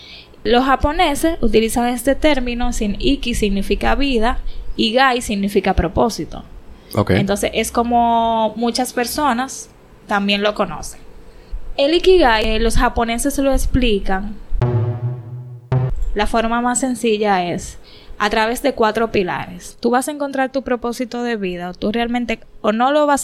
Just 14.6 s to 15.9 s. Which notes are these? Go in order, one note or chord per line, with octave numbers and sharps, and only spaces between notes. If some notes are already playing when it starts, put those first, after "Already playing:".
B2
A2
B2
C3